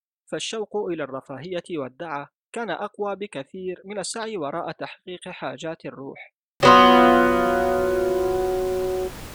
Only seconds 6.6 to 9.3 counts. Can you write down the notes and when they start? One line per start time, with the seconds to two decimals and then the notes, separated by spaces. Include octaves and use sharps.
6.63 F#3 B3 F4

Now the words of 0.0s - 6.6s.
فالشوق إلى الرفاهية والدعة كان أقوى بكثير من السعي وراء تحقيق حاجات الروح.